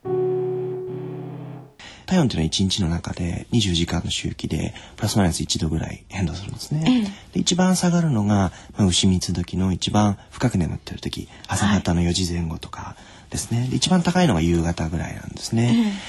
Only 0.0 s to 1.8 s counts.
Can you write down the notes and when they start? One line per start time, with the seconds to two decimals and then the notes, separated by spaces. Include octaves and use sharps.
0.05 C3 E3 B3 D4 F#4
0.87 C3 E3 B3 D4